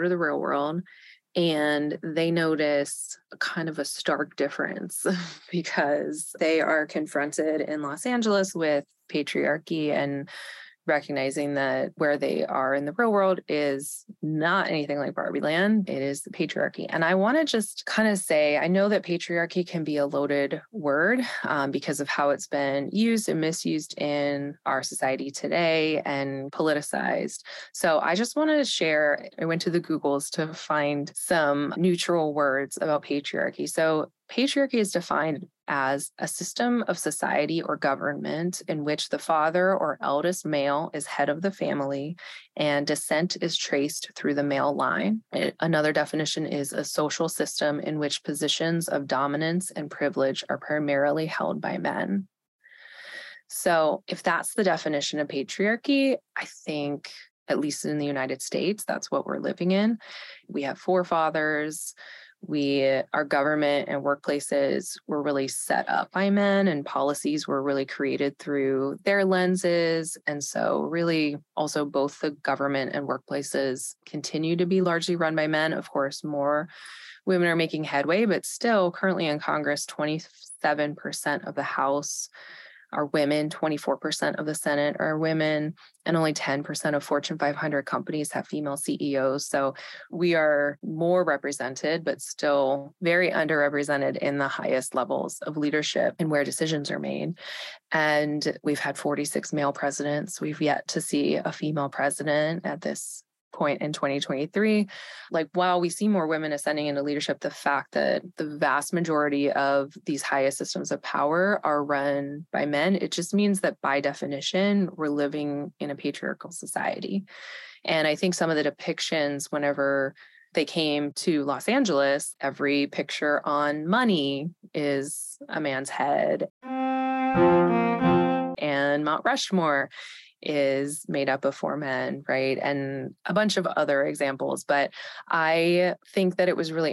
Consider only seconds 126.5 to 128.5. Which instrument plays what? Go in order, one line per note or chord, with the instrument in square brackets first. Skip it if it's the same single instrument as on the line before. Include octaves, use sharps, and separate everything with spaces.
[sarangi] C4
[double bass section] F3
[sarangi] A#3
[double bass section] F3 [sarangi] C4